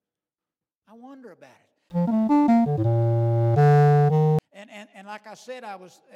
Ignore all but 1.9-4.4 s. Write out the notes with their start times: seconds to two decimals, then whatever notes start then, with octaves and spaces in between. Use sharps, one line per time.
1.93 F3
2.07 A#3
2.11 A3
2.29 D4
2.48 A#3
2.66 D3
2.78 A2
2.84 A#2
3.56 D3
4.10 D#3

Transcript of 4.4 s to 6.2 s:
And, and, and like I said, I was